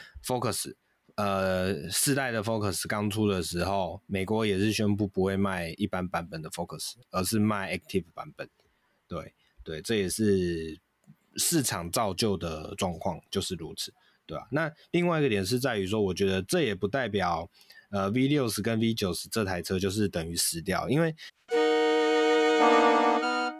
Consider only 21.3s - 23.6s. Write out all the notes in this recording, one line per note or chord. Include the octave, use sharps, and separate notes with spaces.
D#4 A#4 F#5
A#3 B3 D4
B3 F6